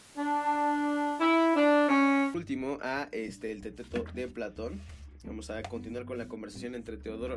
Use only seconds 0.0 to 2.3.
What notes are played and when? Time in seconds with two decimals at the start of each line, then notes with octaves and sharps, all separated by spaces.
0.17 D4
1.21 E4
1.55 D4
1.89 C#4